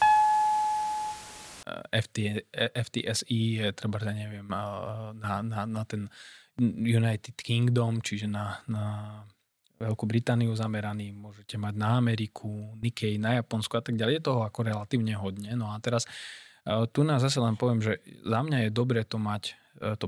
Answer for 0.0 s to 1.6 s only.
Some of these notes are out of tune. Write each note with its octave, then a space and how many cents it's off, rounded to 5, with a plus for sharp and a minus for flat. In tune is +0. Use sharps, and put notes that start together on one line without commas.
G#5 +45